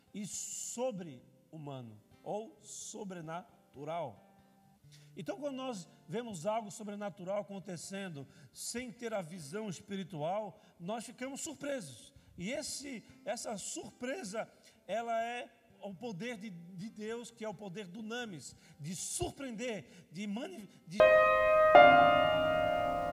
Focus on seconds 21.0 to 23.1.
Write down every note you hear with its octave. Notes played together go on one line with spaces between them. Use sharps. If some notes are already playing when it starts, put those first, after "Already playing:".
Already playing: C5 D#5
D5 F5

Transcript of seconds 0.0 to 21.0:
e sobre-humano ou sobrenatural. Então, quando nós vemos algo sobrenatural acontecendo sem ter a visão espiritual, nós ficamos surpresos. E esse, essa surpresa, ela é o poder de, de, Deus, que é o poder do Names, de surpreender, de, de